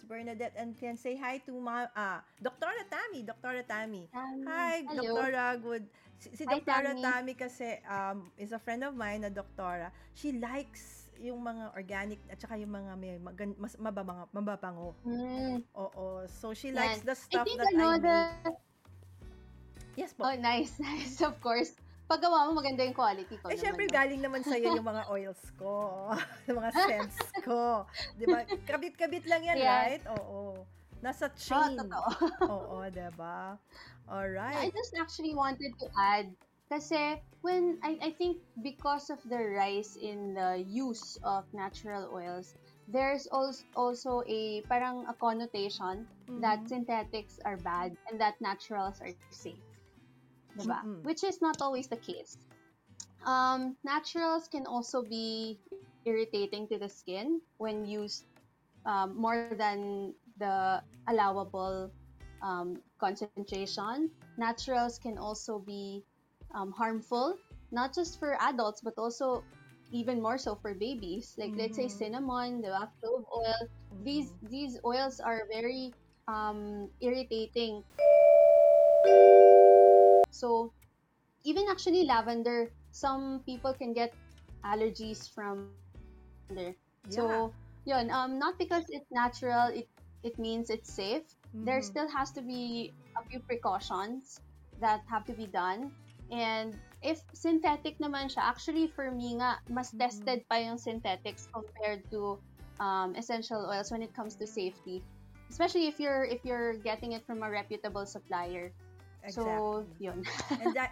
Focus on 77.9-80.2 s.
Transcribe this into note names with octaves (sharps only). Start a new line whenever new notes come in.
D5 E5
G4 B4 D5 F5